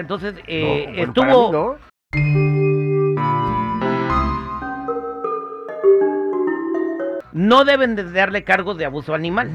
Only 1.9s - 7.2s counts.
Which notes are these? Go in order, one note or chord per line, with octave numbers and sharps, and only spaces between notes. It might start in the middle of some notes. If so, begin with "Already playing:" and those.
D3 C7 D#7
G4
A#2 B5
F3 A3
C3 E4
C#2 A3 C6 D#6
C#4
A#4
A4
D#5
G4
D4
F#4
E4
E5
C#5